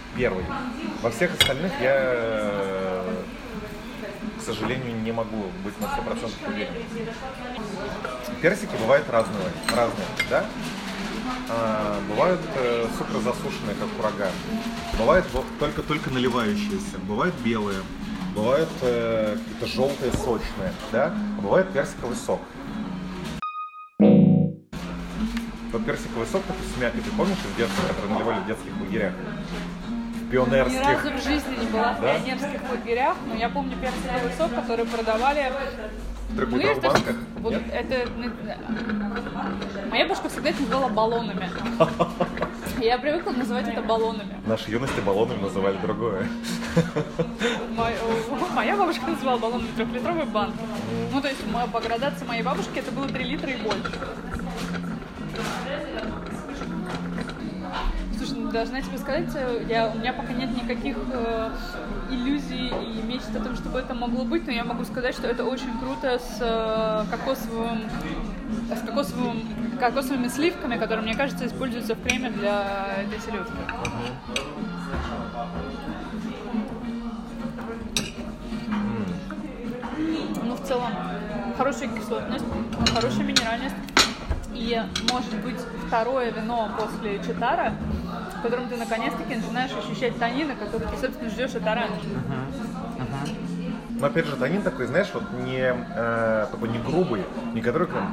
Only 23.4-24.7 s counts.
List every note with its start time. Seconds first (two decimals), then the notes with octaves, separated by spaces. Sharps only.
23.42 D#6
24.00 G#2 D#3 F#3 B3